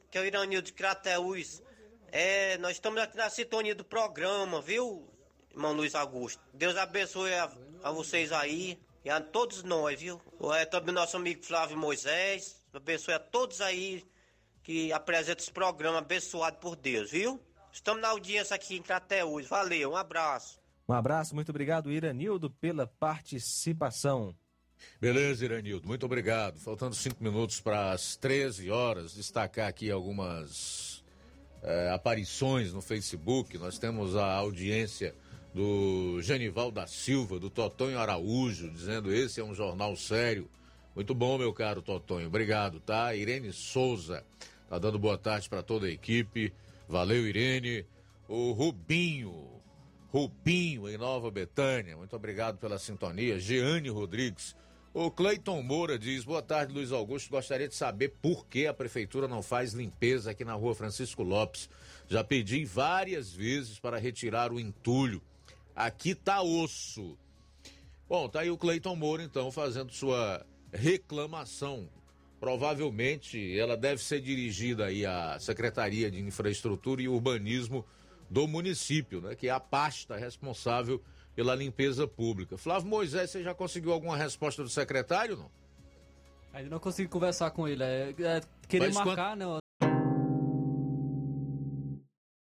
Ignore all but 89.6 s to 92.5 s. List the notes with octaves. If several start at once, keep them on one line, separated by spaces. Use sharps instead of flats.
C#2 C3 D#3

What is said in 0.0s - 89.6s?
Que é o Iranildo de Crateus. É, nós estamos aqui na sintonia do programa, viu, irmão Luiz Augusto? Deus abençoe a, a vocês aí e a todos nós, viu? É também nosso amigo Flávio Moisés. Abençoe a todos aí que apresenta esse programa abençoado por Deus, viu? Estamos na audiência aqui em Crateus. Valeu, um abraço. Um abraço, muito obrigado, Iranildo, pela participação. Beleza, Iranildo, muito obrigado. Faltando cinco minutos para as 13 horas, destacar aqui algumas é, aparições no Facebook. Nós temos a audiência do Genival da Silva, do Totonho Araújo, dizendo esse é um jornal sério. Muito bom, meu caro Totonho, obrigado, tá? Irene Souza tá dando boa tarde para toda a equipe. Valeu, Irene. O Rubinho, Rubinho em Nova Betânia, muito obrigado pela sintonia. Jeane Rodrigues. O Cleiton Moura diz: Boa tarde, Luiz Augusto. Gostaria de saber por que a prefeitura não faz limpeza aqui na rua Francisco Lopes. Já pedi várias vezes para retirar o entulho. Aqui tá osso. Bom, tá aí o Cleiton Moura, então, fazendo sua reclamação. Provavelmente ela deve ser dirigida aí à Secretaria de Infraestrutura e Urbanismo do município, né, que é a pasta responsável pela limpeza pública. Flávio Moisés, você já conseguiu alguma resposta do secretário, não? Ainda não consegui conversar com ele. É, é querer Mas marcar, quanto, né?